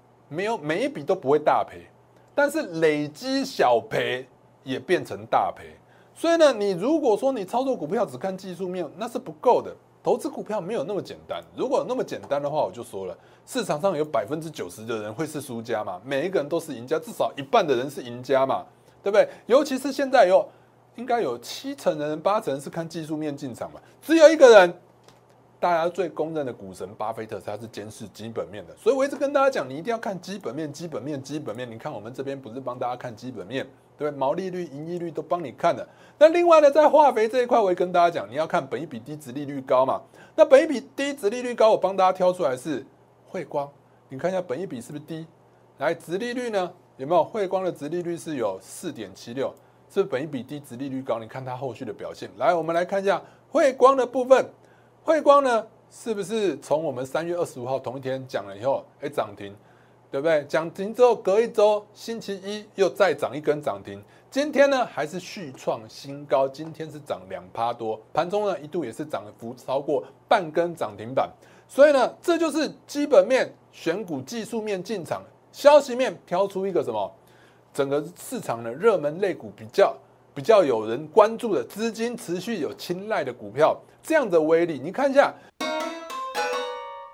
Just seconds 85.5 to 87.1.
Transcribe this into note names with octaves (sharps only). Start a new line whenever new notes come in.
D#4 C#5 F5 A#5
E4 E5
C5
B4 D5 E5 G#5
C#5 D5 A#5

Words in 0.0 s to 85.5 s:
没有每一笔都不会大赔，但是累积小赔也变成大赔。所以呢，你如果说你操作股票只看技术面，那是不够的。投资股票没有那么简单。如果那么简单的话，我就说了，市场上有百分之九十的人会是输家嘛？每一个人都是赢家，至少一半的人是赢家嘛？对不对？尤其是现在有，应该有七成的人、八成是看技术面进场嘛？只有一个人，大家最公认的股神巴菲特，他是监视基本面的。所以我一直跟大家讲，你一定要看基本面、基本面、基本面。你看我们这边不是帮大家看基本面？对，毛利率、盈利率都帮你看的。那另外呢，在化肥这一块，我也跟大家讲，你要看本一比低、值利率高嘛。那本一比低、值利率高，我帮大家挑出来是汇光。你看一下本一比是不是低？来，值利率呢？有没有汇光的值利率是有四点七六？是不是本一比低、值利率高？你看它后续的表现。来，我们来看一下汇光的部分。汇光呢，是不是从我们三月二十五号同一天讲了以后，哎，涨停？对不对？涨停之后隔一周，星期一又再涨一根涨停。今天呢还是续创新高，今天是涨两趴多，盘中呢一度也是涨幅超过半根涨停板。所以呢，这就是基本面选股、技术面进场、消息面挑出一个什么？整个市场的热门类股比较比较有人关注的资金持续有青睐的股票，这样的威力，你看一下